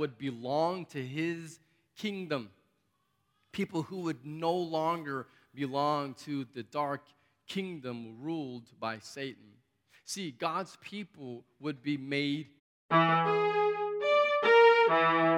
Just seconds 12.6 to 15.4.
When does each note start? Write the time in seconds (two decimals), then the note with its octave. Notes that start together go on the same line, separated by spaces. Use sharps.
12.91 E3
13.25 G#4
14.02 D5
14.43 A#4
14.90 E3